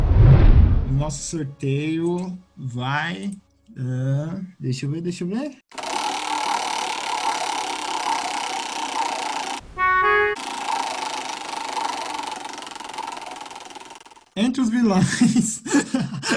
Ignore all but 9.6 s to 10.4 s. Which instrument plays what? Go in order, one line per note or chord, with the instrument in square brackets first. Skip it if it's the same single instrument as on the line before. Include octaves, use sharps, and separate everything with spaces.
[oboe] F#4
G#4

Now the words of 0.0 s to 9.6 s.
Nosso sorteio vai. Uh, deixa eu ver, deixa eu ver.